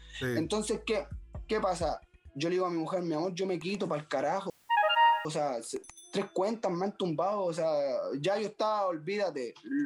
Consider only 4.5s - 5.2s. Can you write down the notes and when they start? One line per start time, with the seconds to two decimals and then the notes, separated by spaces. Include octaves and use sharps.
4.70 A#5
4.77 G#5
4.83 D#5
4.90 F6
4.96 A#5